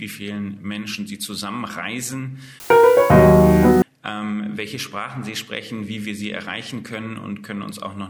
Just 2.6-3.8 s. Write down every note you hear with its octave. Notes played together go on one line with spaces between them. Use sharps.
A#4
B4
C#5
D#2 D#3 F#3 D#5
F#3 B3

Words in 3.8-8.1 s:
ähm, welche Sprachen sie sprechen, wie wir sie erreichen können und können uns auch noch